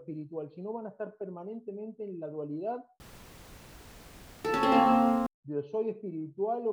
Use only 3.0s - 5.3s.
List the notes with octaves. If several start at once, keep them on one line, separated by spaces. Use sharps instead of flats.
A4
C#4
C4
A#3